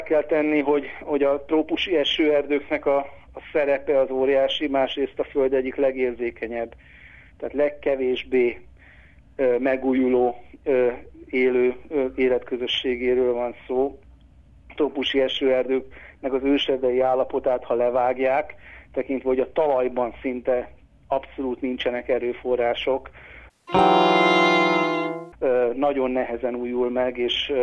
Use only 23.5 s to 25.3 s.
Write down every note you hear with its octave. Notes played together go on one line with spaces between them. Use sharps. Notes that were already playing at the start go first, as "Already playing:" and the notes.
E3 F#3 D#4 F4 G4 G5